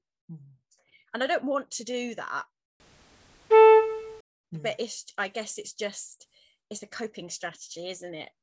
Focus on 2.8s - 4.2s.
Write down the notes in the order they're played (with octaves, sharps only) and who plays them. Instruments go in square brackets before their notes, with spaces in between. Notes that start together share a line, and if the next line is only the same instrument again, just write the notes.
[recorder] A4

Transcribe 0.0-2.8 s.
mm. and I don't want to do that,